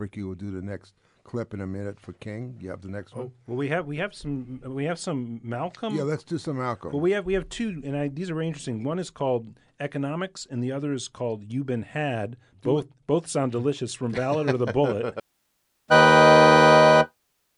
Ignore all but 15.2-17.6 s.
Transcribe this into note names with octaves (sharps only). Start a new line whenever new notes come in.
D#2 D#3 B4 D#5 G5 F#6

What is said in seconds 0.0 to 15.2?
Ricky will do the next clip in a minute for King. You have the next oh, one? Well, we have we have some we have some Malcolm. Yeah, let's do some Malcolm. Well, we have we have two, and I, these are very interesting. One is called Economics, and the other is called You've Been Had. Both both sound delicious from Ballot or the Bullet.